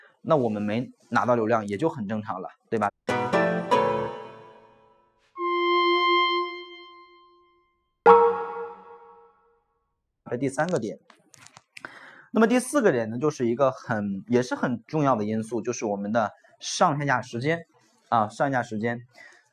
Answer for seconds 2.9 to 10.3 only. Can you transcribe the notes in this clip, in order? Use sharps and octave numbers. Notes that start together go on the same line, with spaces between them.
G#2 B2 B3
F3 A3 E4 G4 D5 E5
D2 A#2 A3 B4 C#5 B5
F4 C6
A#4 G#5 A#5 C#6 E6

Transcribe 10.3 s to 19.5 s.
这第三个点。那么第四个点呢，就是一个很也是很重要的因素，就是我们的上下架时间啊，上架时间。